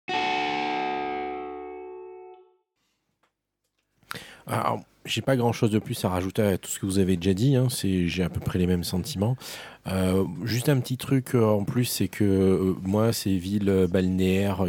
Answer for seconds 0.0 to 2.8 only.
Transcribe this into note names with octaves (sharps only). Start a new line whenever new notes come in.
F#4 A4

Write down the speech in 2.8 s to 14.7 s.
Alors, j'ai pas grand chose de plus à rajouter à tout ce que vous avez déjà dit. hein. J'ai à peu près les mêmes sentiments. Euh, juste un petit truc euh, en plus, c'est que euh, moi, ces villes balnéaires